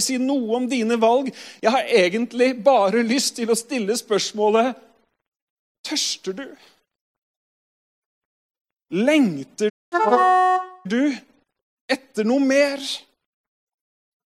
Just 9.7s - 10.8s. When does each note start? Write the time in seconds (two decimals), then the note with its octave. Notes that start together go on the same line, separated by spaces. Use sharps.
9.94 F4
9.99 A4
10.05 G#3
10.10 B3
10.16 F#4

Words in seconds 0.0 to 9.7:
si noe om dine valg. Jeg har egentlig bare lyst til å stille spørsmålet Tørster du? Lengter